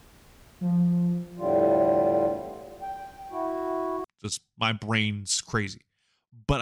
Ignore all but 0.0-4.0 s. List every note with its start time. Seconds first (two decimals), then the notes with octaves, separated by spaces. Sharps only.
0.61 F3
1.38 E2 A2 D3 G3 F4
2.82 G5
3.31 E4 F#4